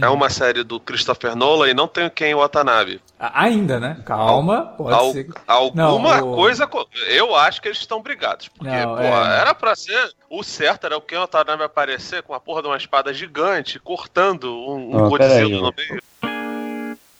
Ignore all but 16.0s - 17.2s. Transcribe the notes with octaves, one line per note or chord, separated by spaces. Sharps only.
A#3 D4 G#4 G#5